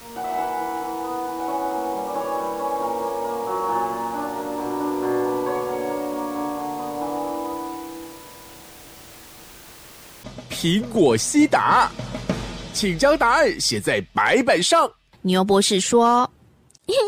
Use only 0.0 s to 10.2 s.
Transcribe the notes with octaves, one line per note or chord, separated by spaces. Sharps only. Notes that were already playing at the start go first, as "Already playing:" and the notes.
Already playing: A#3
E3 F#5
E5
F#5
E3
E3
E3
B3
E3
F#5
C#4 E5
A#3
G3
D5
E3 C#5
G3
C#4
A#2 A#4
A#3
A#3
F#3
A#2
A#3
D4
A#3
B2
D4
B2
A#3
D3 C#5
A#3
A#3
A#3
D3
D3
B3
E3
E3
B3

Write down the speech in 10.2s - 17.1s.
苹果西达。请将答案写在白板上。牛博士说